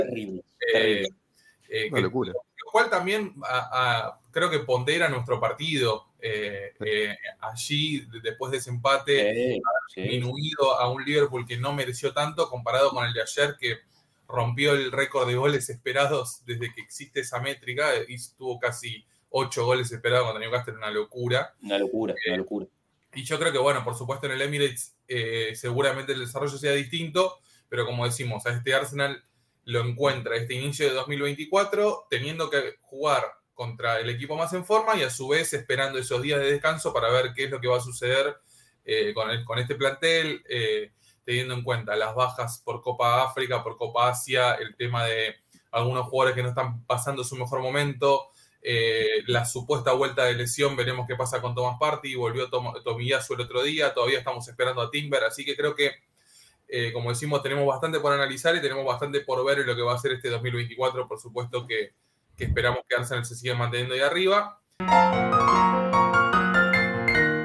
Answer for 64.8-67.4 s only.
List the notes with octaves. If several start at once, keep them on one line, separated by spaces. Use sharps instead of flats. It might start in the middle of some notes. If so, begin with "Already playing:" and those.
Already playing: F#3
A#5
C4 F5 A5
A#2 F#5
A#2 D#6
C#6
C6
F#3 A#5 C#6
C4
A#2 A#5 C#6
A#2 C#6 F6
F#3 D#6 F#6
C4 F6 A6
A#2 A6 C7
A#2
C7
D#3 F#6 A#6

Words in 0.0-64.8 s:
Terrible, eh, eh, locura. Lo cual también creo que pondera nuestro partido. Eh, eh, allí, después de ese empate, disminuido a un Liverpool que no mereció tanto comparado con el de ayer, que rompió el récord de goles esperados desde que existe esa métrica y tuvo casi ocho goles esperados cuando Newcastle, una locura. Una locura, una eh, locura. Y yo creo que, bueno, por supuesto en el Emirates seguramente el desarrollo sea distinto, pero como decimos, a este Arsenal lo encuentra este inicio de 2024 teniendo que jugar contra el equipo más en forma y a su vez esperando esos días de descanso para ver qué es lo que va a suceder eh, con, con, este plantel, eh, teniendo en cuenta las bajas por Copa África, por Copa Asia, el tema de algunos jugadores que no están pasando su mejor momento, eh, la supuesta vuelta de lesión, veremos qué pasa con Thomas Party, volvió Tom, Tomiyasu el otro día, todavía estamos esperando a Timber, así que creo que, como decimos, tenemos bastante por analizar y tenemos bastante por ver en lo que va a ser este 2024, por supuesto que esperamos que Arsenal se siga manteniendo ahí arriba.